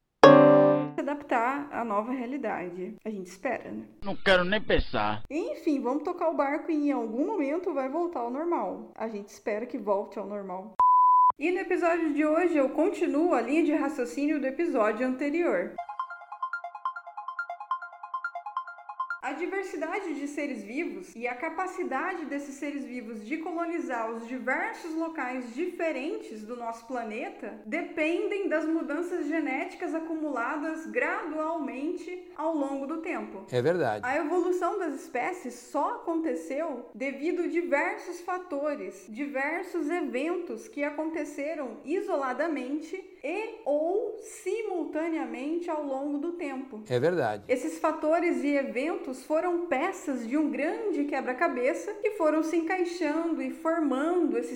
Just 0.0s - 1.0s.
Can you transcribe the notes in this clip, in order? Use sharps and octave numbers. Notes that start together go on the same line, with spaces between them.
D3 G3 C4 C#5